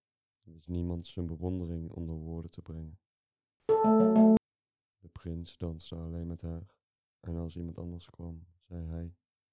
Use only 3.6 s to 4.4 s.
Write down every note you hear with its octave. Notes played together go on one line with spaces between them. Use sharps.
A4
A3
F#3
A3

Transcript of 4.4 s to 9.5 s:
De prins danste alleen met haar, en als iemand anders kwam, zei hij,